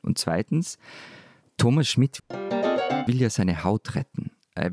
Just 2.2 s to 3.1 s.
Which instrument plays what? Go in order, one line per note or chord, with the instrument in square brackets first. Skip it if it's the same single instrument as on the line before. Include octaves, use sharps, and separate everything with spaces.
[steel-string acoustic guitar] G3 F4
G3 A#3
C4 F4 G#4 A4 D5 D#5
A#4 C#5 F#5
D3 C4 F5 F#5